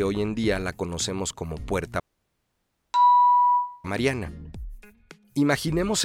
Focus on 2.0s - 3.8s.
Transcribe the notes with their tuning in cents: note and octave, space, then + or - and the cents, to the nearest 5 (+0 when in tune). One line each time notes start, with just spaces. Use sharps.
B5 -15